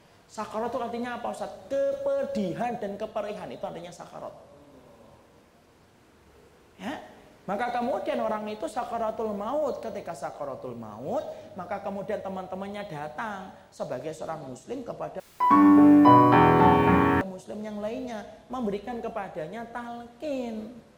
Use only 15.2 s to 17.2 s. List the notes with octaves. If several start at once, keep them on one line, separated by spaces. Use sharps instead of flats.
B5
G2 C#6
D3
B2 B5
E2
F#2 A5
F#2